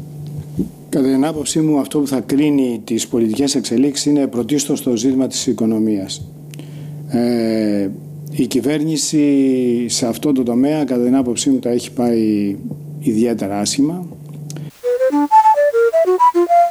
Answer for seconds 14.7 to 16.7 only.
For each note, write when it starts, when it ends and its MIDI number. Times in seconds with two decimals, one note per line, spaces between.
14.84 14.96 71
14.99 15.11 72
15.11 15.25 62
15.31 15.42 81
15.43 15.54 81
15.56 15.69 74
15.73 15.88 70
15.93 16.03 76
16.06 16.16 66
16.19 16.28 83
16.35 16.46 65
16.48 16.62 77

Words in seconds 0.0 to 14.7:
Κατά την άποψή μου αυτό που θα κρίνει τις πολιτικές εξελίξεις είναι πρωτίστως το ζήτημα της οικονομίας. Ε, η κυβέρνηση σε αυτό το τομέα κατά την άποψή μου τα έχει πάει ιδιαίτερα άσχημα